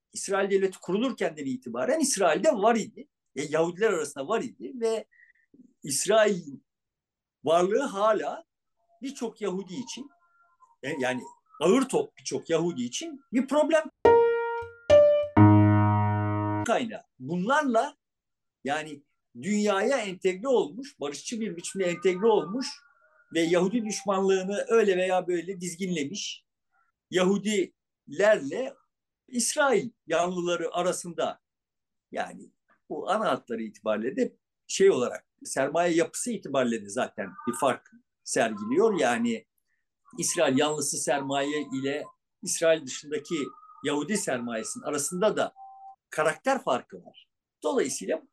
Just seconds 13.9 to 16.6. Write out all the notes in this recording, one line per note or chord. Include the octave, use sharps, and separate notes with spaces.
A#4
D5
G#2